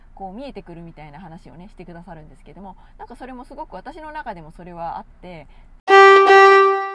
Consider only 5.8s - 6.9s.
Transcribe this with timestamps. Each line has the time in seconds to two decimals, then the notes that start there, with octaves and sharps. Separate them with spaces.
5.90 G4
6.28 G4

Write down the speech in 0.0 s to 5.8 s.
こう見えてくるみたいな話をねしてくださるんですけどもなんかそれもすごく私の中でもそれはあって